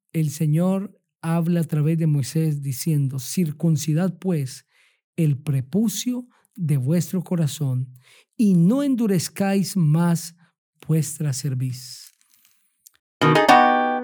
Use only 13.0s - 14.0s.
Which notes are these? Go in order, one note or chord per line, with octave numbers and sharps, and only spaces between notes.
B2 D#3
D#4 G#4 A4
B3 D#4 F#4 G4